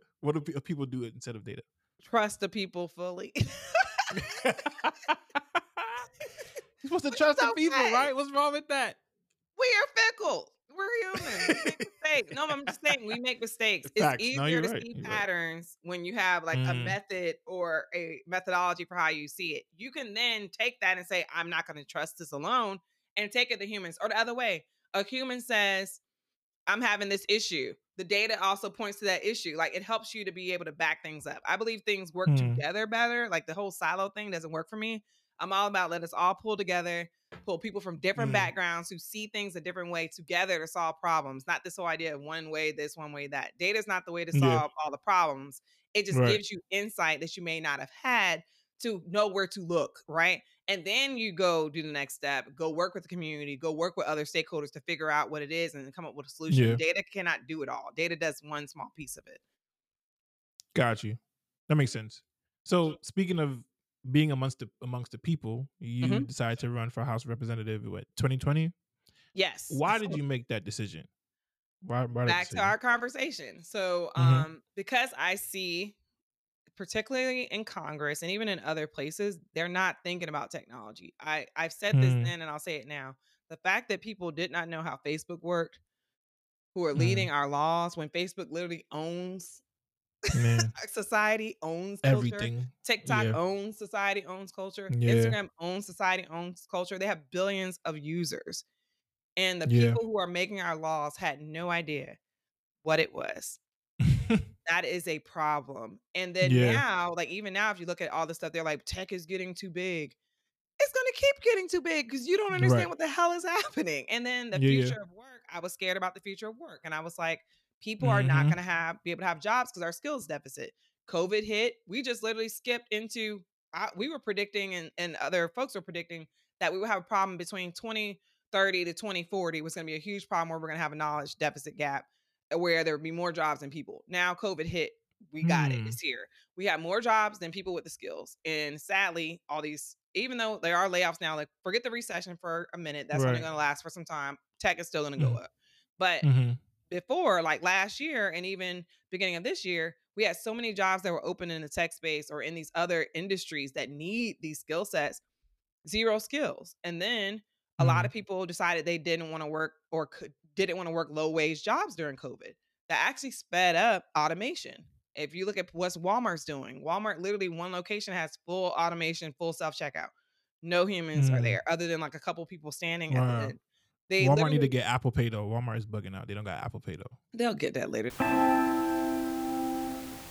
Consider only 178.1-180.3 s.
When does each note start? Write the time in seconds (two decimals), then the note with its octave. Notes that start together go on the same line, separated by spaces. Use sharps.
178.20 C4 E4 A5